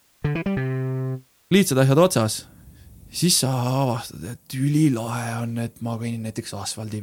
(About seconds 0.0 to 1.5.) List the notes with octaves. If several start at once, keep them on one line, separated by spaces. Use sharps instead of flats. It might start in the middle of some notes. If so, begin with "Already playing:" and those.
D3
E3
G3
C3